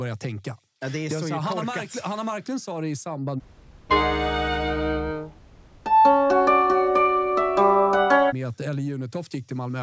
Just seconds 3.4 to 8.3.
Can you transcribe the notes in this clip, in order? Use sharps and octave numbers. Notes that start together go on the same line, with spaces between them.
C#2 D#3 D4 D#4 G#4 F#5 C6
A5
C#4
F#4
D5
F#4
D5
E5
G3
F#5
C#4